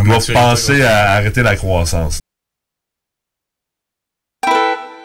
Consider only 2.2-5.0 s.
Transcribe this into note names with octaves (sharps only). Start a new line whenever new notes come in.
E4 A4 B4 G5